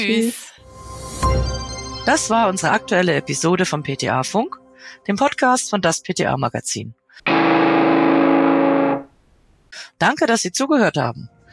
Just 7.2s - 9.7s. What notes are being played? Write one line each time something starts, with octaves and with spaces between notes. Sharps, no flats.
C#3 E3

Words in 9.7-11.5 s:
Danke, dass Sie zugehört haben.